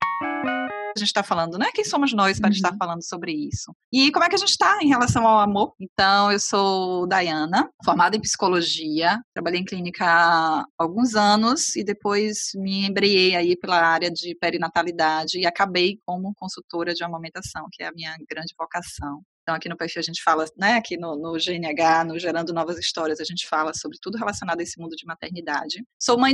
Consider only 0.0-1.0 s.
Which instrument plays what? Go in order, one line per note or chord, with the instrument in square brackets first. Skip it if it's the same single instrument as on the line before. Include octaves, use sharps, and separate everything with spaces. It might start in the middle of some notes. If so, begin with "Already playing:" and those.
[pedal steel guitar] A#5 C#6
D4 E4 F#5 G#5
C4 D#5 F#5
G#4 D#5